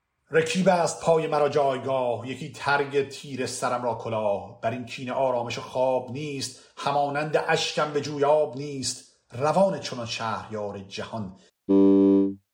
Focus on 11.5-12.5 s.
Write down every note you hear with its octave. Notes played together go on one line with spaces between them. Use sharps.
G2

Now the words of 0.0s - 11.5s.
رکیب است پای مرا جایگاه. یکی ترگ تیر سرم را کلاه. بر این کینه آرامش خواب نیست. همانند اشکم به جویاب نیست. روان چنان شهریار جهان